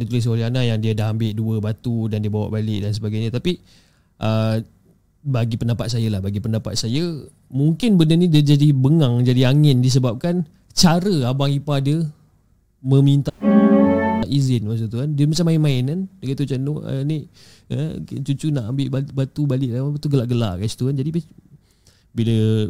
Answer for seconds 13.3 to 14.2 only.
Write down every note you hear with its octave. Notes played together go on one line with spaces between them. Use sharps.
F#3 G#3 A3 C#4 G4
F#2 A3 A4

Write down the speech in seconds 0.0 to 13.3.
ditulis oleh Hana yang dia dah ambil dua batu dan dia bawa balik dan sebagainya. Tapi uh, bagi pendapat saya lah, bagi pendapat saya mungkin benda ni dia jadi bengang, jadi angin disebabkan cara abang ipar dia meminta